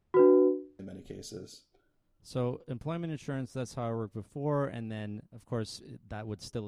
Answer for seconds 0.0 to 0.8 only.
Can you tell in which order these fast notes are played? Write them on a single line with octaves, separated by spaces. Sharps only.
F#4 B4 D4